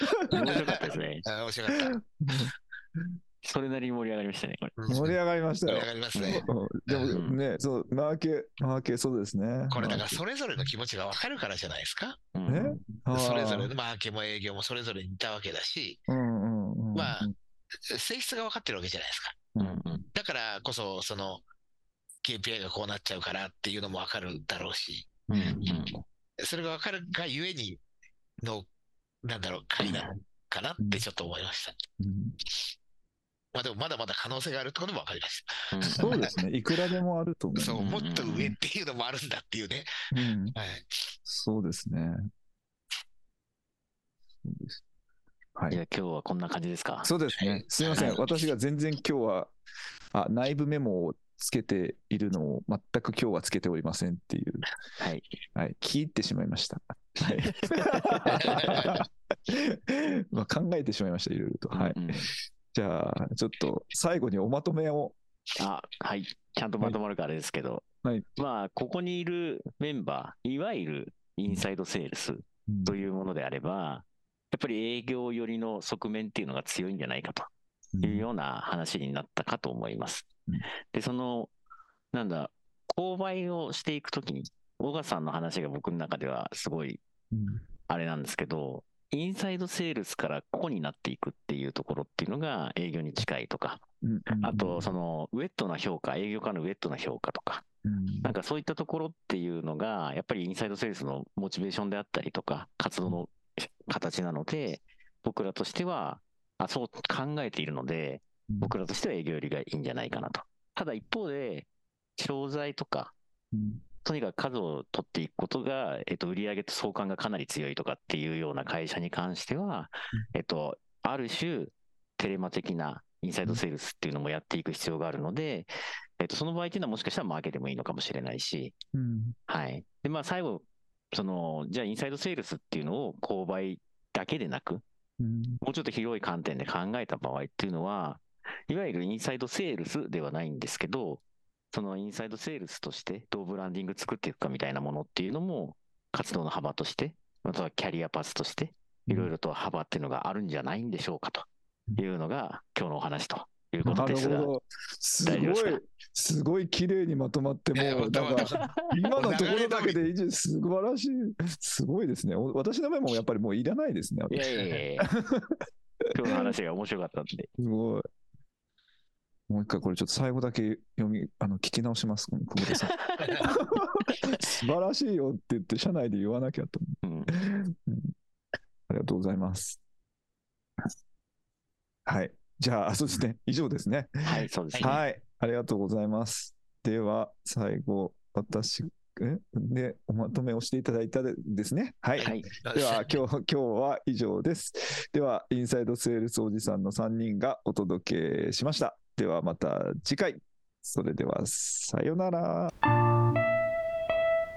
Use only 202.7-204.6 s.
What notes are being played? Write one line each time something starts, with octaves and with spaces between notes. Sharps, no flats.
A#2 D4 A5
E5
E5